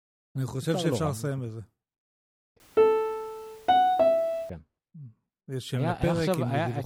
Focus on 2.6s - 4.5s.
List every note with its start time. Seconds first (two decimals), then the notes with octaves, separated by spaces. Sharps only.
2.77 A4
3.68 F#5
3.99 E5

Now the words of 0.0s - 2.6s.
אני חושב אפשר שאפשר. לסיים בזה.